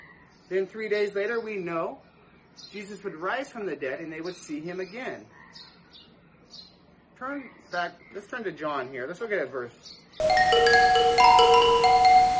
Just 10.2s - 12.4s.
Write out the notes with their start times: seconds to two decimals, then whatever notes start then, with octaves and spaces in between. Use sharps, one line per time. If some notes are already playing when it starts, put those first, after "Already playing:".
Already playing: D#5
10.30 F#5
10.37 A#6
10.52 A#4
10.67 G#6
10.73 F#5
10.95 A#4
11.18 F#5 B5
11.24 A#5
11.39 A#4
11.54 B5
11.62 A#4
11.84 F#5
12.05 F#5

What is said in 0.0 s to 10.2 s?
Then three days later, we know Jesus would rise from the dead and they would see him again. Turn back, let's turn to John here. Let's look at a verse.